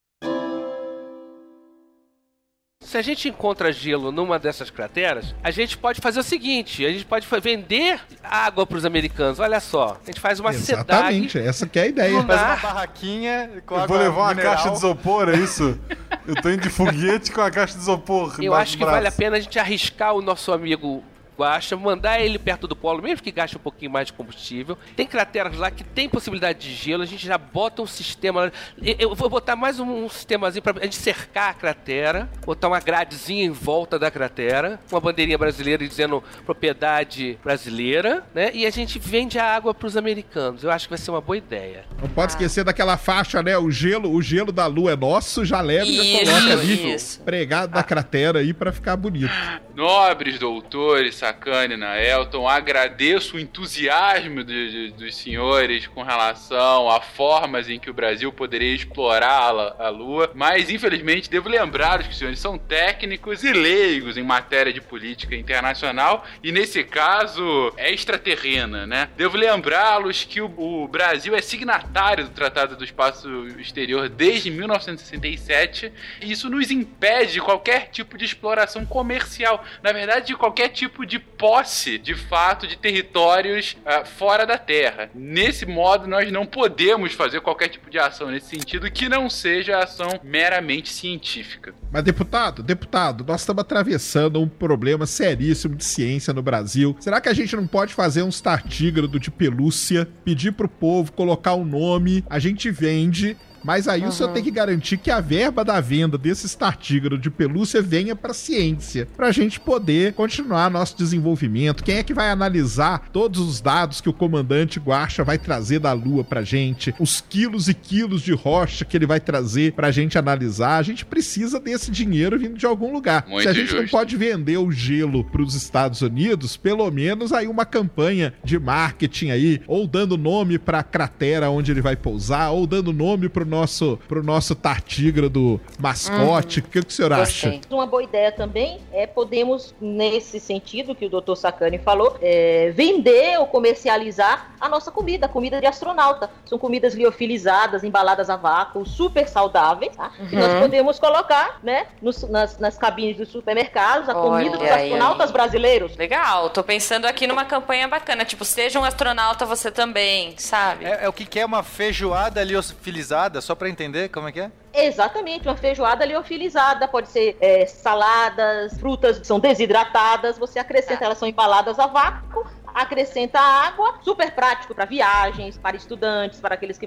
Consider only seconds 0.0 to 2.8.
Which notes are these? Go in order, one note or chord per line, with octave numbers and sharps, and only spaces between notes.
C4 E4 D5 G#5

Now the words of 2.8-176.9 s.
Se a gente encontra gelo numa dessas crateras, a gente pode fazer o seguinte: a gente pode vender água para os americanos. Olha só, a gente faz uma Exatamente, cidade. essa que é a ideia. Não Faz uma barraquinha com Eu água vou levar uma mineral. caixa de isopor, é isso? Eu tô indo de foguete com a caixa de isopor. Eu acho que braço. vale a pena a gente arriscar o nosso amigo Guaxa, mandar ele perto do polo, mesmo que gaste um pouquinho mais de combustível. Tem crateras lá que tem possibilidade de gelo, a gente já bota um sistema. Eu- Eu vou botar mais um, um sistemazinho pra gente cercar a cratera, botar uma gradezinha em volta da cratera, uma bandeirinha brasileira dizendo propriedade brasileira, né? E a gente vende a água pros americanos. Eu acho que vai ser uma boa ideia. Não pode esquecer daquela faixa, né? O gelo, o gelo da lua é nosso, já leva e já Isso, coloca ali isso. pregado na cratera aí pra ficar bonito. Nobres doutores, Sacane, Elton, agradeço o entusiasmo de- de- dos senhores com relação a formas em que o Brasil poderia explorar a, a Lua, mas infelizmente devo lembrar que os senhores são técnicos e leigos em matéria de política internacional. E nesse caso é extraterrena, né? Devo lembrá-los que o, o Brasil é signatário do Tratado do Espaço Exterior desde 1967 e isso nos impede de qualquer tipo de exploração comercial, na verdade de qualquer tipo de posse de fato de territórios ah, fora da Terra. Nesse modo nós não podemos fazer qualquer tipo de ação nesse sentido que não seja ação meramente científica. Mas, deputado, deputado, nós estamos atravessando um problema seríssimo de ciência no Brasil. Será que a gente não pode fazer uns tartígrado de pelúcia, pedir pro povo colocar o nome, a gente vende. Mas aí o senhor tem que garantir que a verba da venda desses tartígrados de pelúcia venha pra ciência, pra gente poder continuar nosso desenvolvimento. Quem é que vai analisar todos os dados que o comandante Guaxa vai trazer da Lua pra gente, os quilos e quilos de rocha que ele vai trazer pra gente analisar? A gente precisa desse dinheiro vindo de algum lugar. Muito Se a gente não justo. pode vender o gelo pros Estados Unidos, pelo menos aí uma campanha de marketing aí, ou dando nome pra cratera onde ele vai pousar, ou dando nome pro nosso, pro nosso tartígrado mascote. O que, que o senhor acha? Gostei. Uma boa ideia também é podemos, nesse sentido que o Dr. Sacani falou, é, vender ou comercializar a nossa comida, a comida de astronauta. São comidas liofilizadas, embaladas a vácuo, super saudáveis, tá? E nós podemos colocar, né, nos- nas, nas cabines dos supermercados, a comida dos Olha aí, astronautas aí. brasileiros. Legal, tô pensando aqui numa campanha bacana, tipo, seja um astronauta você também, sabe? É, é o que que é uma feijoada liofilizada, só pra entender como é que é? Exatamente, uma feijoada liofilizada, pode ser é, saladas, frutas que são desidratadas, você acrescenta, elas são embaladas a vácuo, acrescenta água, super prático para viagens, para estudantes, para aqueles que